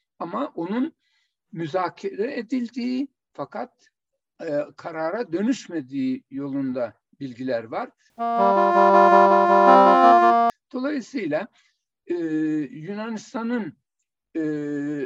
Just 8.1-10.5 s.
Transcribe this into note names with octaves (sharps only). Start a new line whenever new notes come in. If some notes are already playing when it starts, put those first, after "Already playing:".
A#3
G3
F4
G3
F4
G3
F4
G3
C4
F4
A#3
A#3